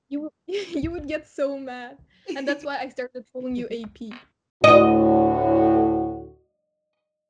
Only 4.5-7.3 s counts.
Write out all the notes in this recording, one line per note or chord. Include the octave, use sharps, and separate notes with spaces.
D2 A2 F#4 D#5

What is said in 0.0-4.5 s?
you you would get so mad and that's why i started calling you ap